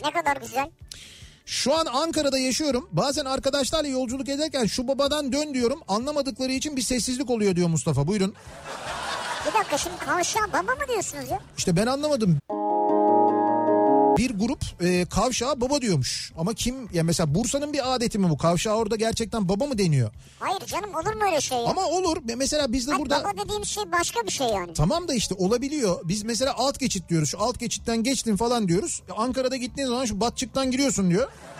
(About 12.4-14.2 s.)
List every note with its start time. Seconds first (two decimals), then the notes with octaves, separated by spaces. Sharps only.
12.49 G#3 D#4
12.70 F3
12.89 G#3 D#4
13.08 A#2
13.28 G#3 D#4 G#4
13.47 A#2
13.67 G#3 D#4 G#4
13.86 C#3